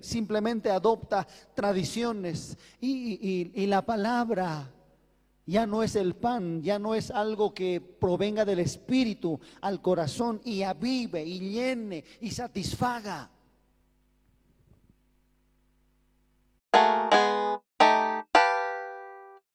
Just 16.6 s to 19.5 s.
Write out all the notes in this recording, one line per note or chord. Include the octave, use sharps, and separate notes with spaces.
A3 A#3 F#4 G#4
G#3 B3 G#4
A3 D#4 G4
G4 B4 F5 A5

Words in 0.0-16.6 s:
simplemente adopta tradiciones y, y la palabra ya no es el pan, ya no es algo que provenga del espíritu al corazón y avive y llene y satisfaga.